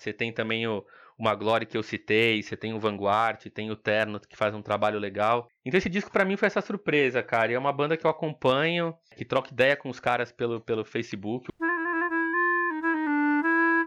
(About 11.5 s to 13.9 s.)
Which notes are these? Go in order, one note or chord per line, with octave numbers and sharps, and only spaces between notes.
E4
F4
E4
F4
E4
F4
E4
F4
D#4
E4
D#4
D4
E4